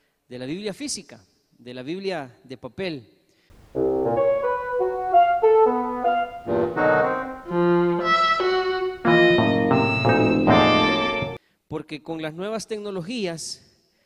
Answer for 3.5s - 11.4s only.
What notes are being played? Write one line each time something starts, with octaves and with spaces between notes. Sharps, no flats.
C2
A#2
C#5
B4
F#4
F5
A4
B3
F5
E2 G2 A#2
B2 D3 D#3 F#3 D#4 F#4
C4
F3
E5
F#4
E3 F3 A#3 F4 D#5
F#1 A2 A#3
A2 C3 E6
F1 D2 A#2 D#4
E2 A2 G#3 A#3 C4 A4 D6
F#2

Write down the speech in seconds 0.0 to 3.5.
de la Biblia física, de la Biblia de papel,